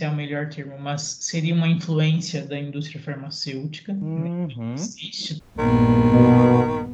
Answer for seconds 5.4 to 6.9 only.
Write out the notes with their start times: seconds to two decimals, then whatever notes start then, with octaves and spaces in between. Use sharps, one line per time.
5.59 A#1 G2 D#3 B3
6.11 B2